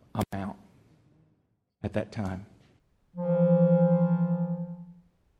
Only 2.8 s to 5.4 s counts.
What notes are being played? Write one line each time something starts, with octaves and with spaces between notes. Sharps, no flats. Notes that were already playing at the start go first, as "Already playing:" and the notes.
E3 F3